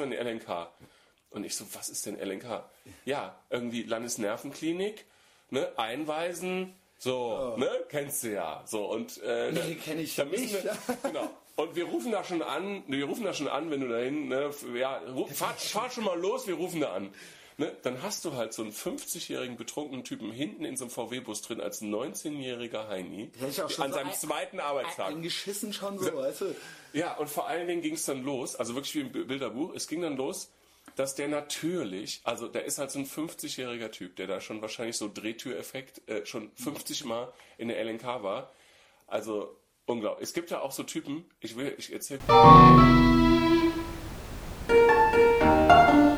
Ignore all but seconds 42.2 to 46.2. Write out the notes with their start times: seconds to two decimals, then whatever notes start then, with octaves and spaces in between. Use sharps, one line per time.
42.29 B2 A#4 D5 G5 A#5 D6 E6
42.44 G1 C#3 E3 B3 F#4 C#6
42.78 E4 E6
44.69 A#4
44.89 A5
45.13 A#4
45.41 D#2
45.70 F5
45.88 D4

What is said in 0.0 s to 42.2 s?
du mal in die LNK. Und ich so, was ist denn LNK? Ja, irgendwie Landesnervenklinik, ne, einweisen, so, ne, kennst du ja, so und äh, Nee, kenn ich da müssen nicht. Wir, genau. Und wir rufen da schon an, wir rufen da schon an, wenn du dahin, ne, ja, fahr, fahr schon mal los, wir rufen da an. Ne, dann hast du halt so einen 50-jährigen betrunkenen Typen hinten in so einem VW-Bus drin als 19-jähriger Heini an so seinem ein- zweiten Arbeitstag. Eingeschissen schon so, weißt du. Ja, und vor allen Dingen ging es dann los, also wirklich wie im Bi- Bilderbuch, es ging dann los, dass der natürlich, also der ist halt so ein 50-jähriger Typ, der da schon wahrscheinlich so Drehtüreffekt äh, schon 50 Mal in der LNK war. Also unglaublich. Es gibt ja auch so Typen, ich will, ich erzähle